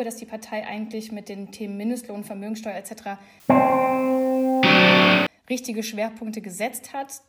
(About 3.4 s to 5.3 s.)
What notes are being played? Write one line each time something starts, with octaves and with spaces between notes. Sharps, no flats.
C4
F#3 D4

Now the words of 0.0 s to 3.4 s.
dass die Partei eigentlich mit den Themen Mindestlohn, Vermögensteuer etc